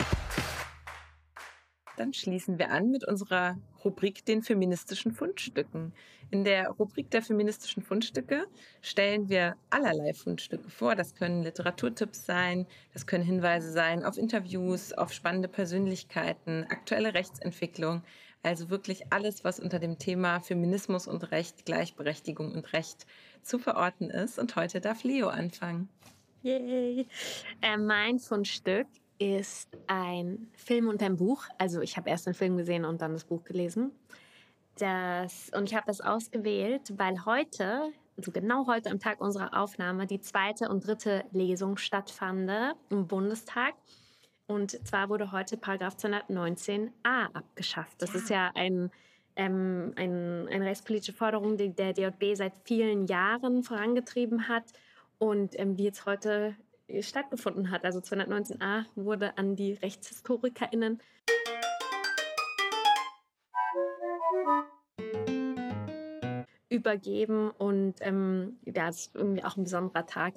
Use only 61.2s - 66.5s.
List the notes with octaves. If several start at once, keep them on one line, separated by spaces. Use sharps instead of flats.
A#4
A#3
F5
C5
G4
G6
D#5
D#6
G4
A4
G#5
C6
F#5 A5 B5 G6
F4 C#5
F4 D5 F5
E5 G#5 B5
F#4 D#5
D4 D5 B5 D#6
A3
G#2
C4
B3
G#2
D#4
B2